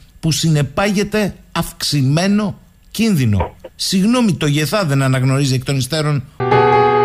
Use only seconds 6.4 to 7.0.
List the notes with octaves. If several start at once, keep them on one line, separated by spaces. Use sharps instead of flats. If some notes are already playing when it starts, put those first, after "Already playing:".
Already playing: B2 G4
B2 G#4
G#4